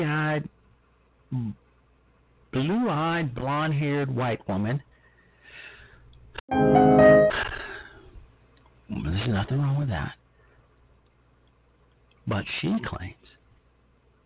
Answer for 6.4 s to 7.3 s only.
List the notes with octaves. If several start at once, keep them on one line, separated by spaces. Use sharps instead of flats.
D2 C3 D#3 G#3 C4 G5
F#5
D#5